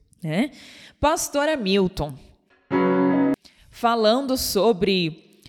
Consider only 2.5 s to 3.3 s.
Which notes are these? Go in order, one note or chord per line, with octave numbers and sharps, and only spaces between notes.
C#3 F#3 C#4 B4
C#3 B3 D#4